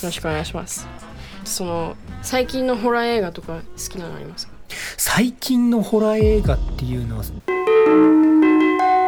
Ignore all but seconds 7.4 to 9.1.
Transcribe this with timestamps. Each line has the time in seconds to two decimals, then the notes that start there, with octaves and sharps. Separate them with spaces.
7.48 F#4
7.67 A4
7.86 D#4
8.04 D#4
8.23 D#4
8.42 F#4
8.61 F#4
8.79 F#4 F#5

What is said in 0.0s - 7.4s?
よろしくお願いします。その最近のホラー映画とか好きなのありますか？最近のホラー映画っていうのは